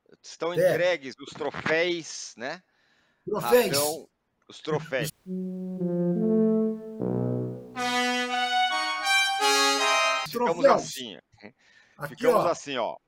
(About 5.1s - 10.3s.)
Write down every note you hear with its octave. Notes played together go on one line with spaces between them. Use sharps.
F#3
F3
A3
B1
B3
F#5
D#4 C#6
G5
C#4 G#4
D#5 E5 G5 A#5 C6 D#6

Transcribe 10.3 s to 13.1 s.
Os troféus. Ficamos assim. Aqui, Ficamos ó. assim, ó.